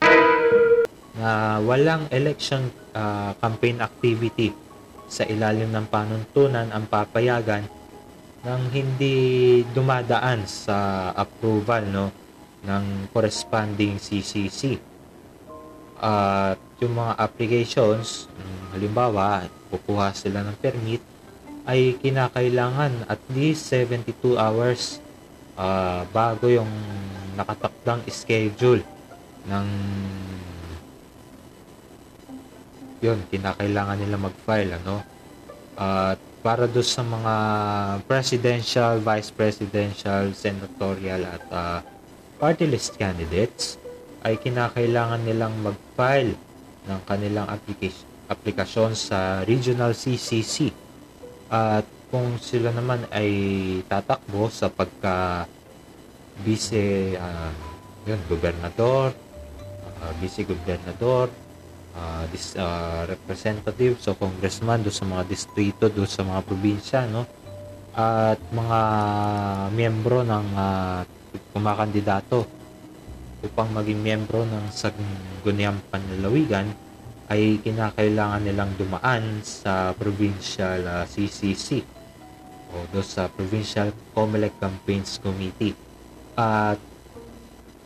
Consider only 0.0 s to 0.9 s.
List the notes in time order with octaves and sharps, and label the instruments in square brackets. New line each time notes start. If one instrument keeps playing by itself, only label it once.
[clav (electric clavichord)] D#4 E4 B4 [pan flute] A#4